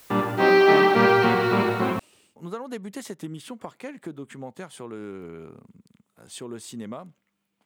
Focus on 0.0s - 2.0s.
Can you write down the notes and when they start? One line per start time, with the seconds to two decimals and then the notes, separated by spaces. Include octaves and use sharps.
0.10 A#2 G3 D4
0.38 F#3 C4 D#4 G4
0.67 D3 F#3 A3 D#4
0.95 A#2 G3 A#3 G4
1.23 A#2 F#3 A#3 F#4
1.51 A2 G3 A#3
1.79 A2 F#3 C4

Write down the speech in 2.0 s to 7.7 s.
Nous allons débuter cette émission par quelques documentaires sur le, cinéma.